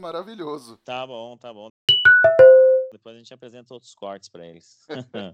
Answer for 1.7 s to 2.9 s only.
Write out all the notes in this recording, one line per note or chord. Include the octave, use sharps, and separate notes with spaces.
F#7
F#6
E5
C5